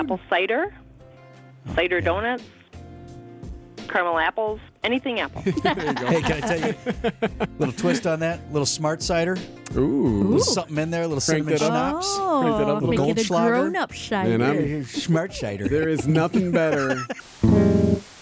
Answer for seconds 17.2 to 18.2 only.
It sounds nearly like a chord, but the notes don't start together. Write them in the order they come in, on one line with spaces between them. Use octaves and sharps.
A2 F2 G#3 G3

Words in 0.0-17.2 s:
Apple cider, cider donuts, caramel apples, anything apple. Hey, can I tell you a little twist on that? A little smart cider. Ooh. little something in there, a little Crank cinnamon that up. schnapps. Oh, Crank that up a little make it a Goldschlager. grown-up cider. And I'm- Smart cider. There is nothing better.